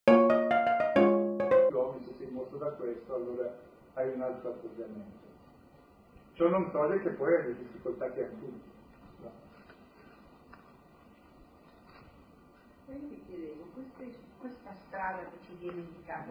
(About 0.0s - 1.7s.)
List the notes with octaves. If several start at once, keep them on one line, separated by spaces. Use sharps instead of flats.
A#3 F4 C#5
D#5
F5
F5
D#5
G#3 C#4 F4 C#5
C#5
C5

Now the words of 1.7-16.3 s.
uomini, se sei mosso da questo allora hai un altro atteggiamento. Ciò non toglie che poi hai le difficoltà che hanno tutti. Io ti chiedevo, queste, questa strada che ci viene indicata